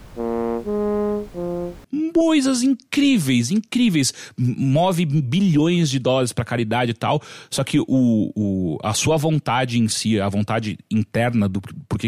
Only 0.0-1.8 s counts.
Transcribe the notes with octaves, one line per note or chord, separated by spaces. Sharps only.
A#2
G#3
F3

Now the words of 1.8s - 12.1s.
coisas incríveis, incríveis, move bilhões de dólares pra caridade e tal. Só que o, o, a sua vontade em si, a vontade interna do por que,